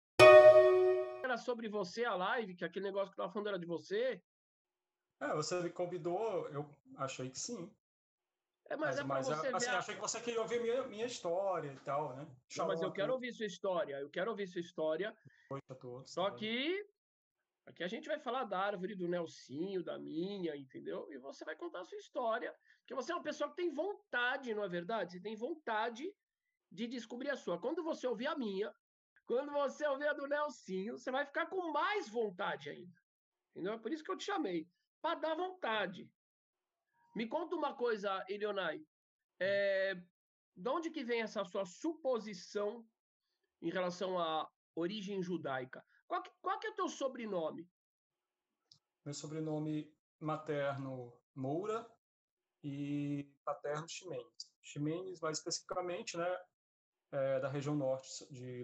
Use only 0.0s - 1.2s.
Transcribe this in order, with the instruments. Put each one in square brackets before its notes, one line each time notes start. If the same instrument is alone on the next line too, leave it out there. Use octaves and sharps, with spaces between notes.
[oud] F#4 D#5